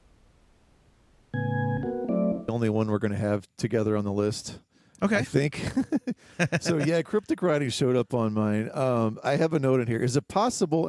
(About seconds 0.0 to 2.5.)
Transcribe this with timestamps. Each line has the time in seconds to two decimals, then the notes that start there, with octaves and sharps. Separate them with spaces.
1.34 A2 C#3 B3 G#5
1.83 A#3 B3 F#4
2.09 F#3 A3 C4 E4 D5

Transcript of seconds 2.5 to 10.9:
only one we're going to have together on the list. Okay. I think. so yeah, cryptic writing showed up on mine. Um, I have a note in here. Is it possible?